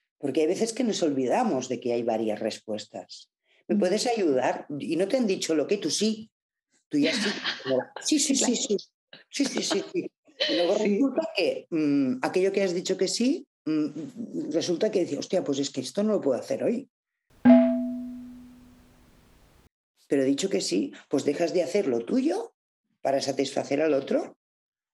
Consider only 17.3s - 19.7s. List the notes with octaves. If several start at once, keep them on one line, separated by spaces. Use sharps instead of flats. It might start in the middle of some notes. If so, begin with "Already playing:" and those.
B3 E5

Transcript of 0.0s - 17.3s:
Porque hay veces que nos olvidamos de que hay varias respuestas. ¿Me puedes ayudar? Y no te han dicho lo que tú sí. Tú ya sí. Sí, sí, sí, sí. Sí, sí, sí. sí. Y luego resulta que mm, aquello que has dicho que sí, resulta que dices, hostia, pues es que esto no lo puedo hacer hoy.